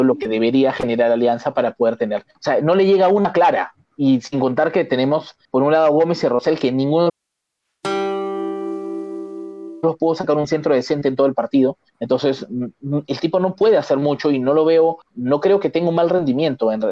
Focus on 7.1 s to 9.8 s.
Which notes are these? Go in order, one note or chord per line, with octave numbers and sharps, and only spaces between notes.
G3 E4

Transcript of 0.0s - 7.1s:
lo que debería generar Alianza para poder tener. O sea, no le llega una clara. Y sin contar que tenemos, por un lado, a Gómez y Rosell, que ninguno de